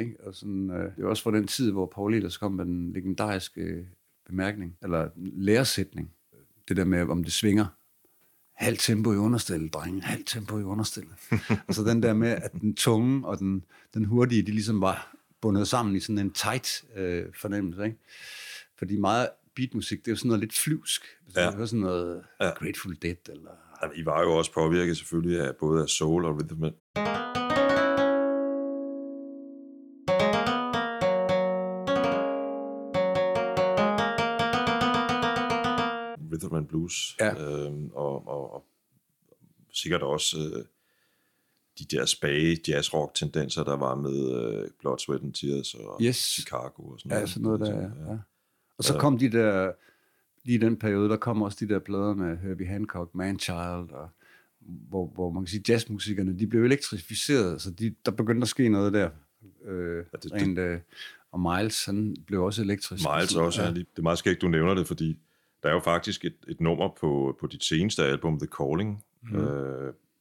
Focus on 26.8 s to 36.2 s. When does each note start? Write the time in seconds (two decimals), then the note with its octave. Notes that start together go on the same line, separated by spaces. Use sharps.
26.96 G#3
27.05 A#3
27.14 B3
27.35 B3
27.50 D#4
27.56 C#4
27.69 F#4
27.76 E4
27.97 C#4
30.08 F#3
30.19 G#3
30.33 A#3
30.46 B3
30.73 A#3
31.01 F#3
31.29 F#3
31.87 C#4
31.96 B3
32.04 A#3
32.12 G#3
32.94 F#3
33.15 F#3
33.35 A#3
33.57 F#3
33.77 G#3
33.98 A#3
34.18 A#3
34.39 A#3
34.53 B3
34.67 A#3
34.81 B3
34.94 A#3
35.09 B3
35.22 A#3
35.36 B3
35.50 A#3
35.64 B3
35.78 A#3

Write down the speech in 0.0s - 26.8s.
Ikke? Og sådan, øh, det var også fra den tid, hvor Paul Ehlers kom med den legendariske øh, bemærkning, eller læresætning. Det der med, om det svinger. Halv tempo i understillet, drenge. Halv tempo i understillet. altså den der med, at den tunge og den, den hurtige, de ligesom var bundet sammen i sådan en tight øh, fornemmelse. Ikke? Fordi meget beatmusik, det er jo sådan noget lidt flyvsk. Hvis Ja. ja. du hører sådan noget Ja. ja. Grateful Dead, eller... Jamen, I var jo også påvirket selvfølgelig af både af soul og rhythm,